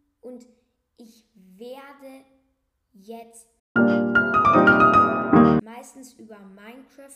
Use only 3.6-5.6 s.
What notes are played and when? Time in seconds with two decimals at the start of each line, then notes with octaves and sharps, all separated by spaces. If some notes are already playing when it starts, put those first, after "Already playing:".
3.76 A#2 G3 A#3 D4 F6
4.15 F6
4.34 D#6
4.45 D6
4.53 A#2 G3 C4 D#4 D#6
4.67 F6
4.80 D#6
4.94 D#6
5.33 D#2 D#3 G3 A#3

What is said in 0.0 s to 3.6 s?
Und ich werde jetzt